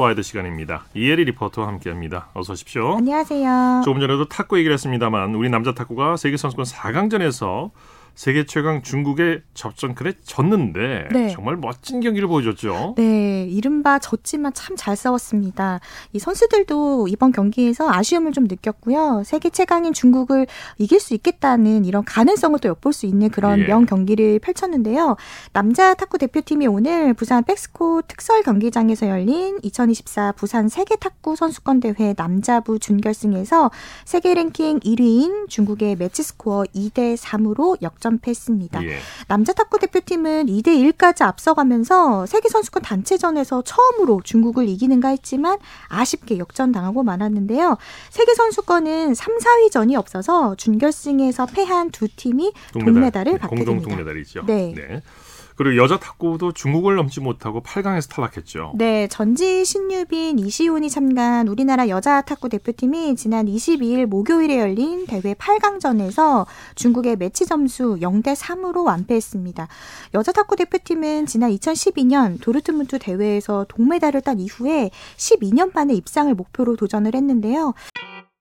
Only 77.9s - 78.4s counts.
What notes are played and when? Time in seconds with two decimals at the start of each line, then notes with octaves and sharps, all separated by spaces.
77.96 B4
77.99 A#4
78.02 F#3
78.05 G4